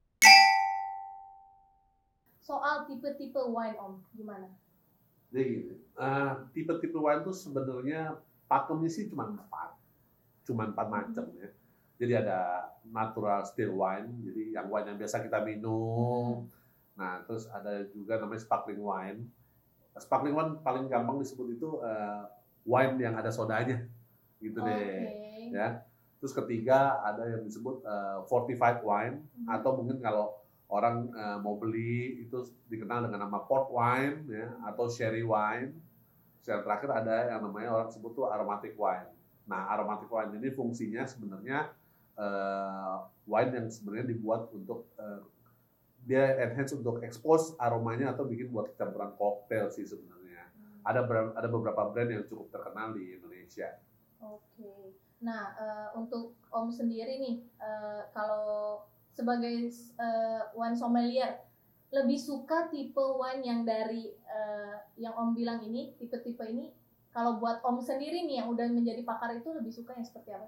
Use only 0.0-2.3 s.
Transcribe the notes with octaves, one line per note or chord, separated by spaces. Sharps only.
G5 A5 B6 C#7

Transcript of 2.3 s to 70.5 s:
soal tipe-tipe wine om gimana? Jadi gini, uh, tipe-tipe wine tuh sebenarnya pakemnya sih cuma empat, cuma empat macam ya jadi ada natural still wine, jadi yang wine yang biasa kita minum. Nah, terus ada juga namanya sparkling wine. Sparkling wine paling gampang disebut itu uh, wine yang ada sodanya, gitu deh. Okay. Ya. Terus ketiga ada yang disebut uh, fortified wine hmm. atau mungkin kalau orang uh, mau beli itu dikenal dengan nama port wine ya atau sherry wine. Yang terakhir ada yang namanya orang sebut tuh aromatic wine. Nah, aromatic wine ini fungsinya sebenarnya uh, wine yang sebenarnya dibuat untuk uh, dia enhance untuk expose aromanya atau bikin buat campuran koktail sih sebenarnya. Hmm. Ada ada beberapa brand yang cukup terkenal di Indonesia. Oke. Okay. Nah, uh, untuk Om sendiri nih, uh, kalau sebagai uh, wine sommelier, lebih suka tipe wine yang dari uh, yang Om bilang ini, tipe-tipe ini. Kalau buat Om sendiri nih yang udah menjadi pakar itu lebih suka yang seperti apa